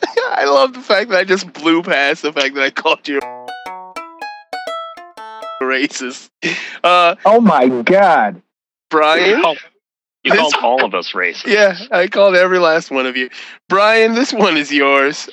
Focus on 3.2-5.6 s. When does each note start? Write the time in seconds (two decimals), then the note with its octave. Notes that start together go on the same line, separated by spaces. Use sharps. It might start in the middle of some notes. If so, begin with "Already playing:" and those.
3.21 B2
3.48 F#5
3.66 F#3
3.96 E4
4.22 G#5
4.53 F#5
4.67 E5
4.97 F4
5.17 A3
5.42 E5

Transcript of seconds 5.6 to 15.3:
a racist. Uh, oh my god, Brian! You called all of us racist. Yeah, I called every last one of you. Brian, this one is yours.